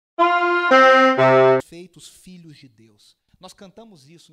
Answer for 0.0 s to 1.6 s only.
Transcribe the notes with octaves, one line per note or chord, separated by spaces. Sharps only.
F4
C4
C3